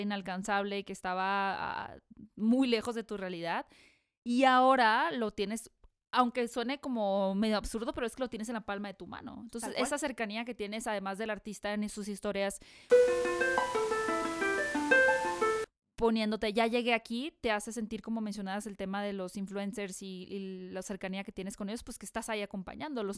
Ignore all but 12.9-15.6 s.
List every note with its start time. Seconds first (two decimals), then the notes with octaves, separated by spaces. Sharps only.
12.91 B4
13.08 F4
13.25 F4
13.41 C5
13.58 B5
13.75 A4
13.91 A4
14.08 E4
14.25 E4
14.41 G4
14.58 D5
14.75 D4
14.91 C5
15.08 A5
15.24 F4
15.41 A4